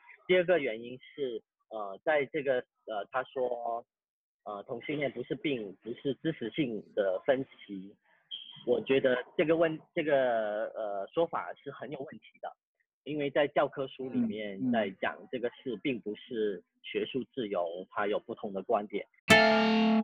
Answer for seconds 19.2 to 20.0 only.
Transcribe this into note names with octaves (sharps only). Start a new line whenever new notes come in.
A3 A4 E5 F5 G#5